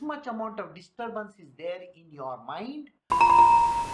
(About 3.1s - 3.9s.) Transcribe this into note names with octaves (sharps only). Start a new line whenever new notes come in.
B5
A#5
B5
A#5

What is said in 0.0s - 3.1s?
much amount of disturbance is there in your mind,